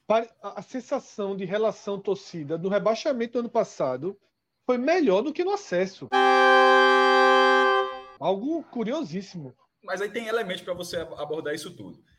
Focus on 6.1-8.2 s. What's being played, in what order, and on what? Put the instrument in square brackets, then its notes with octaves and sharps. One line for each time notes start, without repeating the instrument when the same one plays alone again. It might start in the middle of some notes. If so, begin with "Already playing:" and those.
[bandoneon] C4 G5 G#5 [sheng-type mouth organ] G4 C5 G6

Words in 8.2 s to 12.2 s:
Algo curiosíssimo. Mas aí tem elementos para você abordar isso tudo.